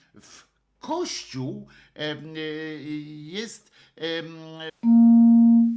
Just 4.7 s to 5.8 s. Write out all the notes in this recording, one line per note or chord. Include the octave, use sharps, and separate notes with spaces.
A#3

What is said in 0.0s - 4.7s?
w Kościół e, jest, e,